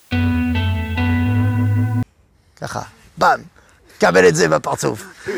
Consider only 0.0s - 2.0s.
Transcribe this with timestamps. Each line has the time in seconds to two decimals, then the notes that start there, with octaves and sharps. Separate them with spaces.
0.12 F#2 B3
0.34 E2
0.54 F#2 A3
0.76 E2
0.97 F#2 B3
1.26 G#2
1.55 G#2
1.83 A2